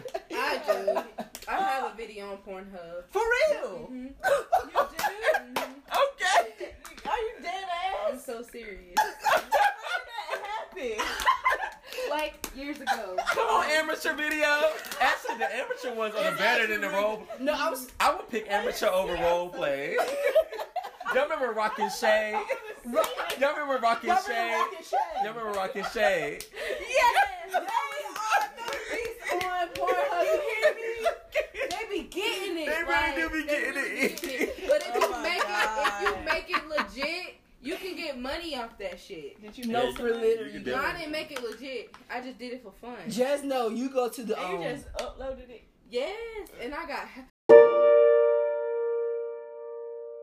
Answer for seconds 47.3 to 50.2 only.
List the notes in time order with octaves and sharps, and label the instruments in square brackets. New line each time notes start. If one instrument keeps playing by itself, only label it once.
[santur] A#4 D5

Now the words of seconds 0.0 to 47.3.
I do. I have a video on Pornhub. For real? Mhm. You do? Okay. Are you dead ass? I'm so serious. How did that happen? like years ago. Come on, amateur video. Actually, the amateur ones are better than the role. No, I was. I would pick amateur over role play. Y'all remember Rockin' Shay? Y'all remember Rockin' Y'all Shay? remember Rockin' Shay? Y'all remember Rockin' Shay? Yes, on Pornhub. You hear me? They be getting it. They really like, do be they getting really it. getting it. But if Oh you my make it, if you make it legit, you can get money off that shit. Did you No, know for literally. No, I didn't make it legit. I just did it for fun. Just know you go to the. And Um, you just uploaded it. Yes, and I got